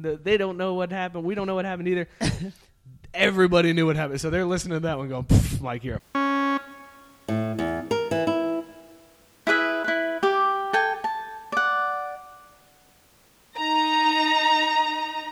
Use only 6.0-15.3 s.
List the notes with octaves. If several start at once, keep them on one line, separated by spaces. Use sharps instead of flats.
C#4
A2
E2
A#4
E3
E4
E4 G#4 B4 E5
E4 B4
G4 D6
A4 G5 G#5
A5
D5 F#5
D#4 A#5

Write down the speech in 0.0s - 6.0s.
they don't know what happened we don't know what happened either everybody knew what happened so they're listening to that one going "Pff, Mike you're a